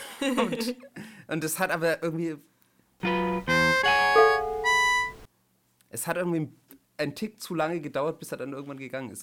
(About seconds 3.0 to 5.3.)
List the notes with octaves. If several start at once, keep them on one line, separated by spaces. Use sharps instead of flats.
F#3 F4 B4
E2 C5
G#4 C#5 F#5 G#5
A4 F5
B5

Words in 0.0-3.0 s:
und, und es hat aber irgendwie.